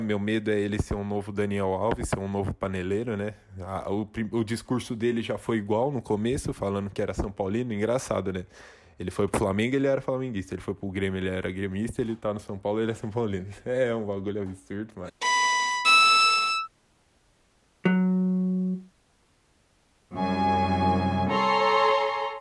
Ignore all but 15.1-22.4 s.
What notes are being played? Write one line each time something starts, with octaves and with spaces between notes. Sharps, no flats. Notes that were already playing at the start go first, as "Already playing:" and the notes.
B5
E6
F#3
C2 F#2 G#5
A4 C#5 G#5 A#5 C6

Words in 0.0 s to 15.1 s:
Meu medo é ele ser um novo Daniel Alves, ser um novo paneleiro, né? o, o discurso dele já foi igual no começo, falando que era São Paulino. Engraçado, né? Ele foi pro Flamengo, ele era flamenguista. Ele foi pro Grêmio, ele era gremista. Ele tá no São Paulo, ele é São Paulino. É um bagulho absurdo, mas...